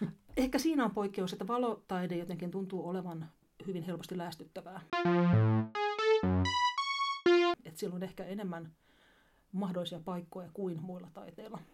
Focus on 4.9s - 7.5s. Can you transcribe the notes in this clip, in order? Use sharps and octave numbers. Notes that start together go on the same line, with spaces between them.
F4
F3
A2
G#4
A4
F#2
B5
C#6
F4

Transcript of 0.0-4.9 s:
Ehkä siinä on poikkeus, että valotaide jotenkin tuntuu olevan hyvin helposti lähestyttävää.